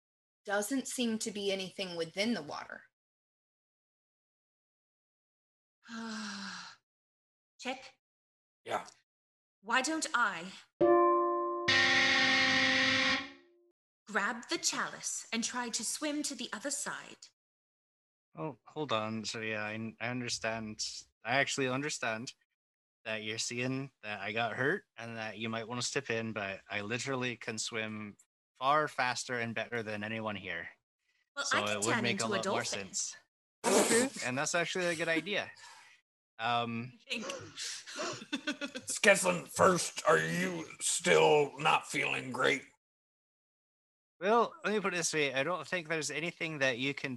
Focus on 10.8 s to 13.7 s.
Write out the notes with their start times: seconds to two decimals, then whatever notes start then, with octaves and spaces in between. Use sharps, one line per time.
10.81 F4 D5
11.69 C4 C#4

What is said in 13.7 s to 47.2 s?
grab the chalice and try to swim to the other side? Oh, hold on. So yeah, I, I understand. I actually understand that you're seeing that I got hurt and that you might want to step in, but I literally can swim far faster and better than anyone here. Well, so I can it would make a into a lot more sense. That's true, and that's actually a good idea. Um, I. Skeslin, first, are you still not feeling great? Well, let me put it this way: I don't think there's anything that you can